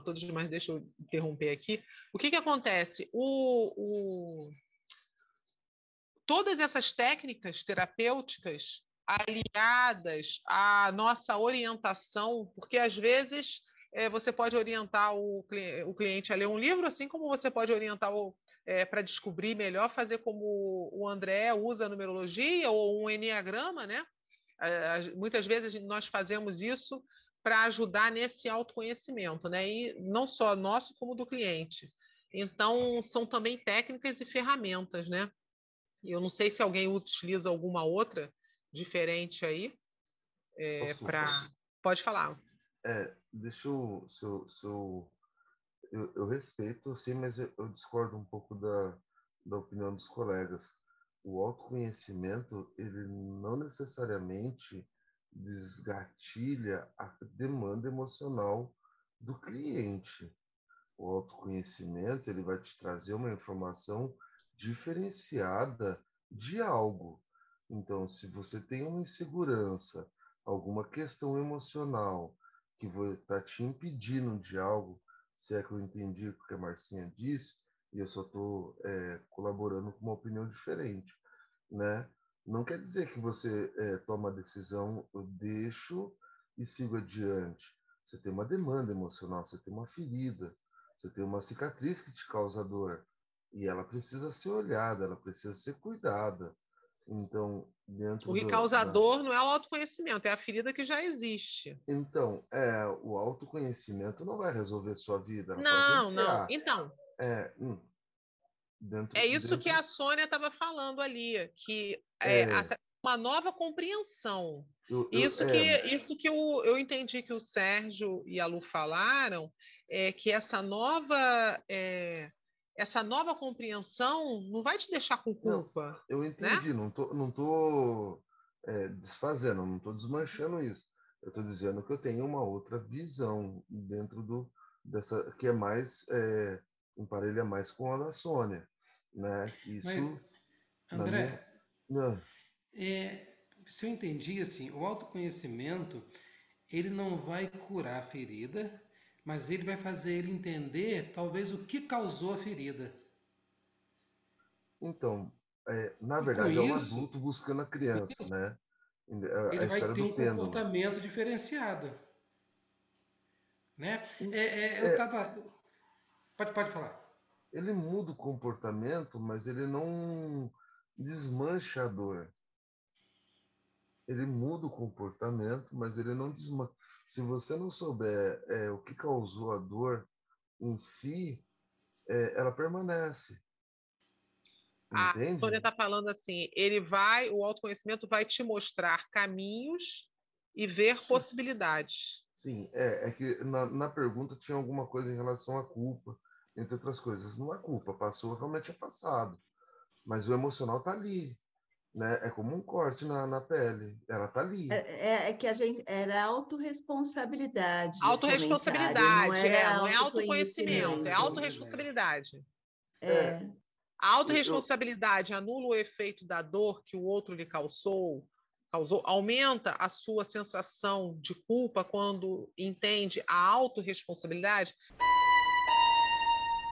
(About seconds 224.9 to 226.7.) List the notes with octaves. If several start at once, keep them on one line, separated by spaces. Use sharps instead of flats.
B5
A#5